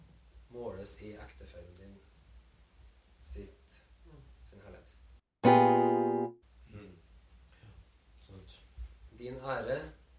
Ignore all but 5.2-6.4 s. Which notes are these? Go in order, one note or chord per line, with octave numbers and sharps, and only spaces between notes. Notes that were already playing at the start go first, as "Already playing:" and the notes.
A#2 B3 F4 G4 G#4